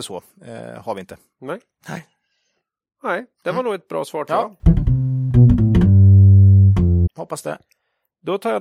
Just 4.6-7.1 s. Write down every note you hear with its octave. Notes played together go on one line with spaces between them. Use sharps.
E3
D3
C3
B2
G2
A2
F2
G2
F2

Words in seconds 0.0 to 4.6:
så. Eh, har vi inte. Nej. Nej. Nej, det var mm. nog ett bra svar. Ja,